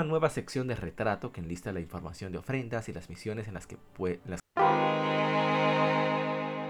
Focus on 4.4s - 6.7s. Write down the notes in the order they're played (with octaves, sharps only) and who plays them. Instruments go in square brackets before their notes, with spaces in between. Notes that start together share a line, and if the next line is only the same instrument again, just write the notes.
[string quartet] D#3 G#3 C4 [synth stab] F4 G4 B4